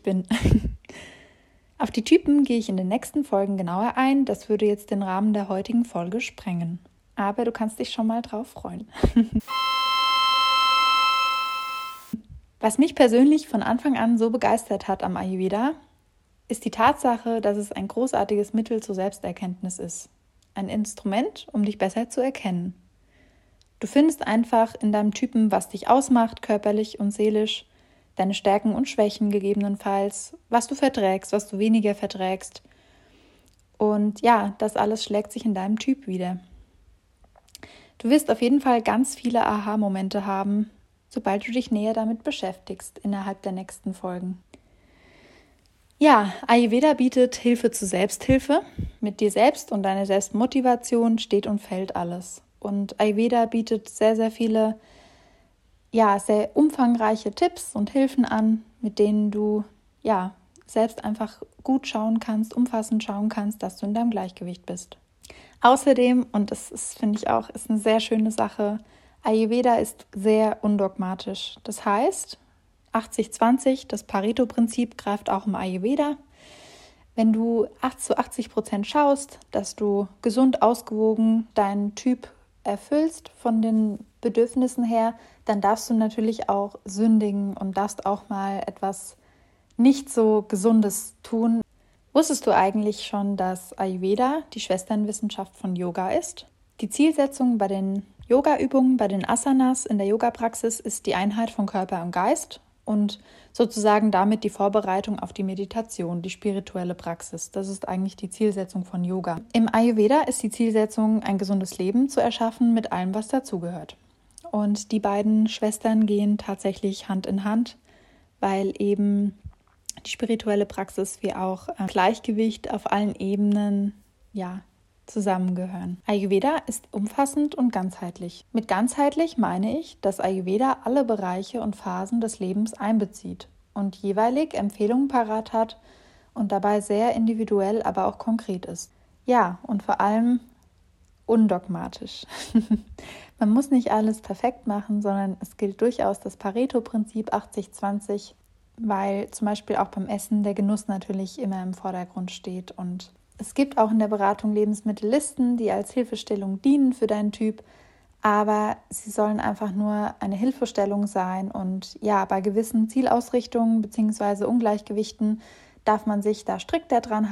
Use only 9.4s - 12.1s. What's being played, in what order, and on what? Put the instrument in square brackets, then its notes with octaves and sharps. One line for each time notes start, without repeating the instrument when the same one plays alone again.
[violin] C6 E6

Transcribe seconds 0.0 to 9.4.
bin. Auf die Typen gehe ich in den nächsten Folgen genauer ein. Das würde jetzt den Rahmen der heutigen Folge sprengen. Aber du kannst dich schon mal drauf freuen.